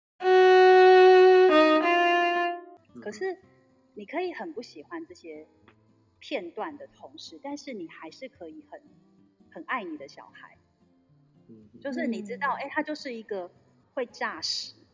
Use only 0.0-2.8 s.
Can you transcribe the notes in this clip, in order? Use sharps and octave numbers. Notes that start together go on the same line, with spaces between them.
F#4
D#4
F4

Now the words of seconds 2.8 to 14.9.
可是你可以很不喜欢这些片段的同时，但是你还是可以很很爱你的小孩。就是你知道，哎，他就是一个会诈尸，